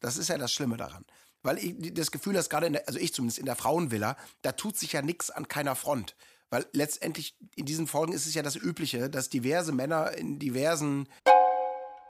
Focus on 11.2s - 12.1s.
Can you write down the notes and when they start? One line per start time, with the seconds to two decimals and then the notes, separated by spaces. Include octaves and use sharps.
11.26 C5 F#5 G#5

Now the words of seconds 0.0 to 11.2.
Das ist ja das Schlimme daran. weil ich das Gefühl hast, gerade in der, also ich zumindest in der Frauenvilla, da tut sich ja nichts an keiner Front. Weil letztendlich in diesen Folgen ist es ja das Übliche, dass diverse Männer in diversen